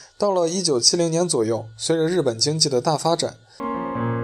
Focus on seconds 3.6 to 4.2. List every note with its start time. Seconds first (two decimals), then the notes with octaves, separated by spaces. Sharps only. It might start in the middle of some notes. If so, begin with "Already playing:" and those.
Already playing: A#3 C#4 C6
3.74 F3
3.95 A#2